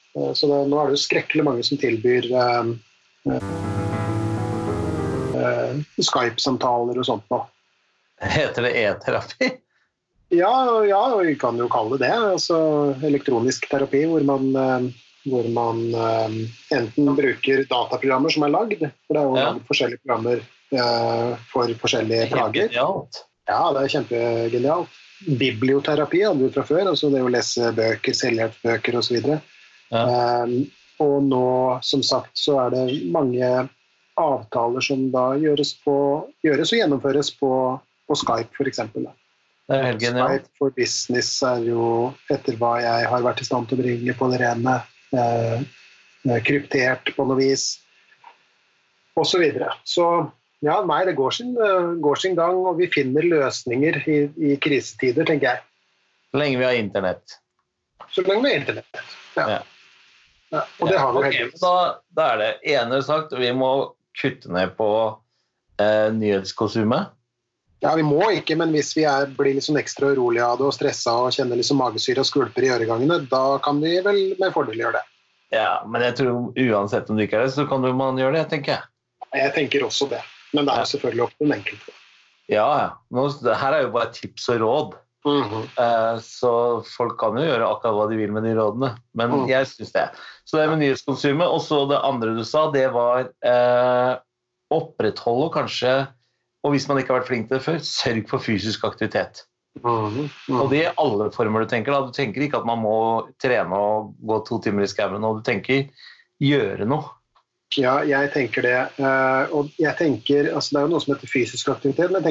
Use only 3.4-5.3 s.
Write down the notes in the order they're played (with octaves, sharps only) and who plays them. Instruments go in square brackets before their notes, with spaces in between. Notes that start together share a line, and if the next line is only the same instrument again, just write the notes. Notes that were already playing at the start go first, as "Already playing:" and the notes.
Already playing: [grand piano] G2
E3
A2
E3
A2
A2 E4
E3
E3 F#4
A2
F2 G#4
D#3
C3 G4
C3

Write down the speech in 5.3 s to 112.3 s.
Skype-samtaler og sånt nå. Heter det e-terapi? Ja, ja, vi kan jo kalle det det. Altså elektronisk terapi hvor man, eh, hvor man eh, enten bruker dataprogrammer som er lagd, for det er jo Ja. lagd forskjellige programmer eh, for forskjellige plager. Ja, det er kjempegenialt. Biblioterapi hadde vi fra før, altså det å lese bøker, selvhjelpsbøker osv. Ja. Um, og nå, som sagt, så er det mange avtaler som da gjøres, på, gjøres og gjennomføres på, på Skype, f.eks. Skype for business er jo, etter hva jeg har vært i stand til å bringe på det rene, eh, eh, kryptert på noe vis, osv. Så, videre. så ja, nei, det går sin, eh, går sin gang, og vi finner løsninger i, i krisetider, tenker jeg. Så lenge vi har internett. Så lenge vi har internett. Ja. Ja. Ja, og det har vi okay, heldigvis. Da, da er det ene sagt, vi må kutte ned på eh, nyhetskonsumet. Ja, Vi må ikke, men hvis vi er, blir sånn ekstra urolige av det og stressa og kjenner liksom magesyre og skvulper i øregangene, da kan vi vel med fordel gjøre det. Ja, men jeg tror uansett om du ikke er det, så kan man gjøre det, tenker jeg. Jeg tenker også det. Men det er jo selvfølgelig opp til den enkelte. Ja, ja. Nå, her er jo bare tips og råd. Mhm. -hmm. Så folk kan jo gjøre akkurat hva de vil med de rådene, men Mm. jeg syns det. Så det med nyhetskonsumet. Og så det andre du sa, det var eh, opprettholde og kanskje, og hvis man ikke har vært flink til det før, sørg for fysisk aktivitet. Mhm. Og det i alle former du tenker. da. Du tenker ikke at man må trene og gå to timer i skauen, og du tenker gjøre noe. Ja, jeg tenker det. Eh, og jeg tenker, altså Det er jo noe som heter fysisk aktivitet, men jeg